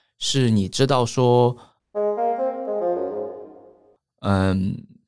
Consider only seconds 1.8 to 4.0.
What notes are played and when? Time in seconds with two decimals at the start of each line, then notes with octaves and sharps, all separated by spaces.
1.95 G#3
2.17 A#3
2.38 C4
2.67 G#3
2.81 F3
2.95 F#2
3.10 G#2